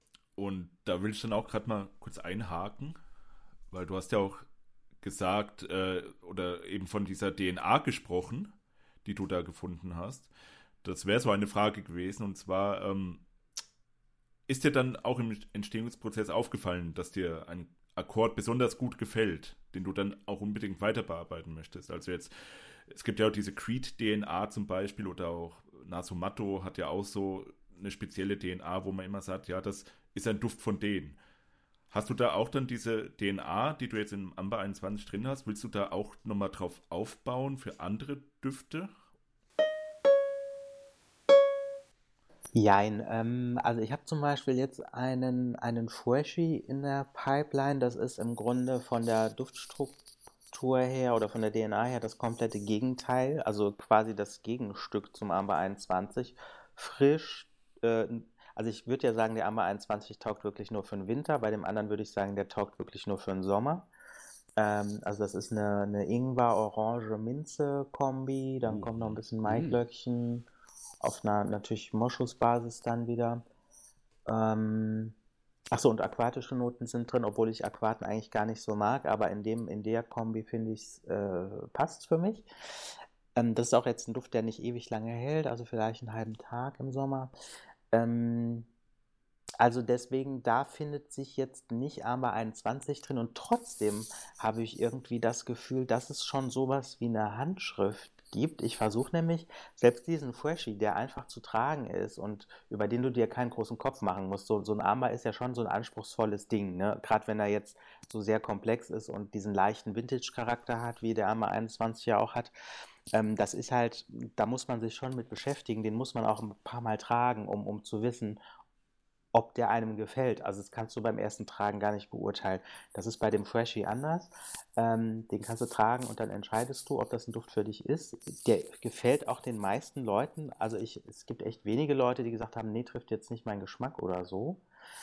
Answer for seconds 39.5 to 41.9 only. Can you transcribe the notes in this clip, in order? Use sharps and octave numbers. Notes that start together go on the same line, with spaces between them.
D#5
C#5
C#5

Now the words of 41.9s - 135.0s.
Jein, ähm, also ich habe zum Beispiel jetzt einen, einen Freshy in der Pipeline, das ist im Grunde von der Duftstruktur her oder von der DNA her das komplette Gegenteil, also quasi das Gegenstück zum Amber 21. Frisch, äh, also ich würde ja sagen, der Amber 21 taugt wirklich nur für den Winter, bei dem anderen würde ich sagen, der taugt wirklich nur für den Sommer. Ähm, also das ist eine, eine Ingwer-Orange-Minze-Kombi, dann mhm. kommt noch ein bisschen mm. Maiglöckchen mhm. auf einer natürlich Moschusbasis dann wieder. Ähm, Achso, und aquatische Noten sind drin, obwohl ich Aquaten eigentlich gar nicht so mag, aber in, dem, in der Kombi finde ich es äh, passt für mich. Ähm, das ist auch jetzt ein Duft, der nicht ewig lange hält, also vielleicht einen halben Tag im Sommer. Ähm, also deswegen, da findet sich jetzt nicht Amber 21 drin und trotzdem habe ich irgendwie das Gefühl, dass es schon sowas wie eine Handschrift gibt. Ich versuche nämlich selbst diesen Freshie, der einfach zu tragen ist und über den du dir keinen großen Kopf machen musst. So, so ein Amber ist ja schon so ein anspruchsvolles Ding, ne? Gerade wenn er jetzt so sehr komplex ist und diesen leichten Vintage-Charakter hat, wie der Amber 21 ja auch hat. Ähm, das ist halt, da muss man sich schon mit beschäftigen, den muss man auch ein paar Mal tragen, um, um zu wissen, ob der einem gefällt. Also das kannst du beim ersten Tragen gar nicht beurteilen. Das ist bei dem Freshie anders. Ähm, den kannst du tragen und dann entscheidest du, ob das ein Duft für dich ist. Der gefällt auch den meisten Leuten. Also ich, es gibt echt wenige Leute, die gesagt haben, nee, trifft jetzt nicht meinen Geschmack oder so.